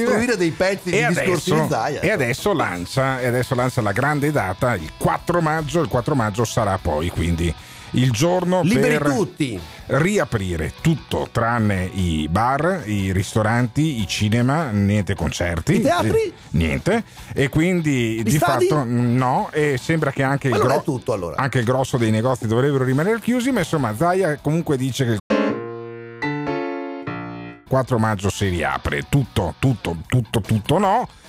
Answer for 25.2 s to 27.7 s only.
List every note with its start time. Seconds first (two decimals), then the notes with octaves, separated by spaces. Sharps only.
25.30 G#3 A3 C#4 D4 C5
25.49 A#2
26.22 D3 A5 B6
26.47 C#4 F4 A4
27.07 A#1